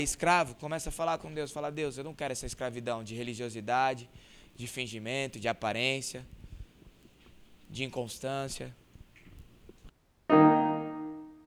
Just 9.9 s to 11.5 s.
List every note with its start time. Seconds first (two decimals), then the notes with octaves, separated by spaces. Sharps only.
10.29 D#3 A#3 D#4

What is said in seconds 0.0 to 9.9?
escravo, começa a falar com Deus. Fala, Deus, eu não quero essa escravidão de religiosidade, de fingimento, de aparência, de inconstância.